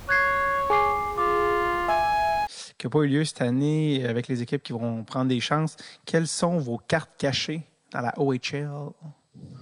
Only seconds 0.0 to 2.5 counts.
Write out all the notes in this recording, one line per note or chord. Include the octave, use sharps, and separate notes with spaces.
C#5 F#6 G#6 C7
G#4 G#5 D6 C7
F4 D6
E5 G#5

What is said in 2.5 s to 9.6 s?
qui a pas eu lieu cette année avec les équipes qui vont prendre des chances. Quelles sont vos cartes cachées dans la OHL?